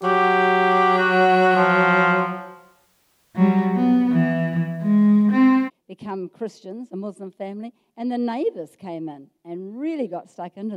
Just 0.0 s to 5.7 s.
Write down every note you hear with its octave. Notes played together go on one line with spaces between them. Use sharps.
F#3 G4
F#4
F3
F#3 G3
B3
E3
G#3
C4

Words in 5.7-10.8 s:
become Christians, a Muslim family, and the neighbours came in and really got stuck into